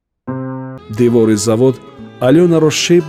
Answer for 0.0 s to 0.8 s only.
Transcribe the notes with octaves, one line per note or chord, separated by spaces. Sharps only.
C3 C4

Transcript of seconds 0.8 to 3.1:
девори завод алёнаро шеб